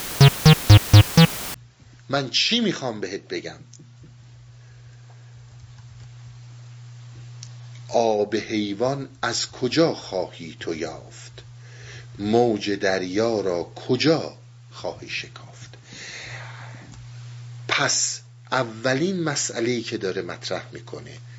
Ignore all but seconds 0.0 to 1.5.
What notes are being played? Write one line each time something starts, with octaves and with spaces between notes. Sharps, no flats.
C#3
D#3
G#2
G#2
E3